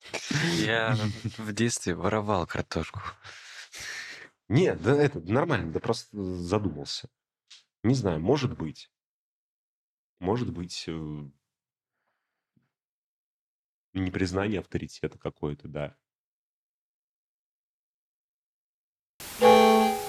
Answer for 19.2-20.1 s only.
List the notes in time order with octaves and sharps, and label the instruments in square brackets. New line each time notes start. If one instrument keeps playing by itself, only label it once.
[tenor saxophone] A3 [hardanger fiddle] G#4 G5 [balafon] B4 G#5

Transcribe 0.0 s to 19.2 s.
Я в детстве воровал картошку. Нет, да это нормально, да просто задумался. Не знаю, может быть. Может быть, э, непризнание авторитета какое-то, да.